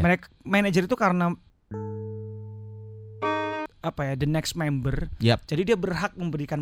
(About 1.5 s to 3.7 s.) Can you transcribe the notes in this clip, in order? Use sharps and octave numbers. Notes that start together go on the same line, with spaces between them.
G#2 A4
D#4 G#4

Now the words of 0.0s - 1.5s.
Mereka manajer itu karena